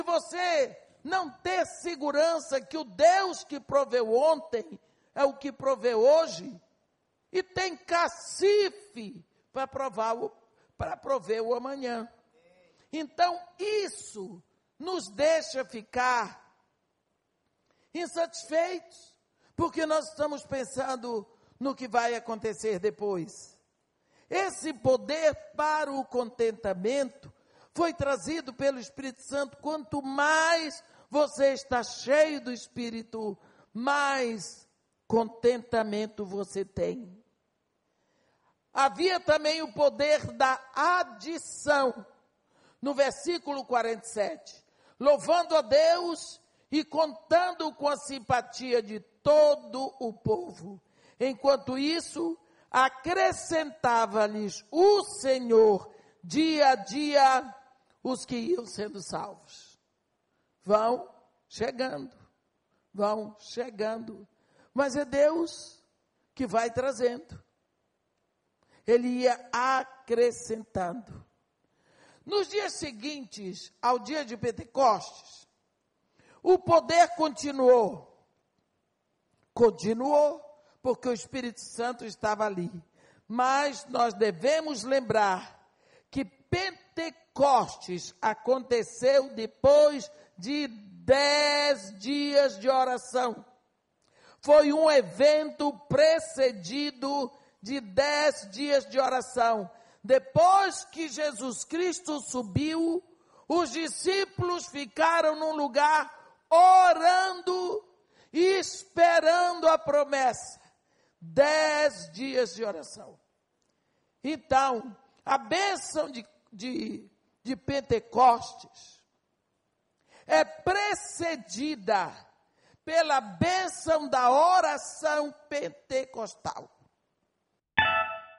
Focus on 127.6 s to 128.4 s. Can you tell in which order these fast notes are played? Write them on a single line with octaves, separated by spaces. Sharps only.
A5 F#5 E5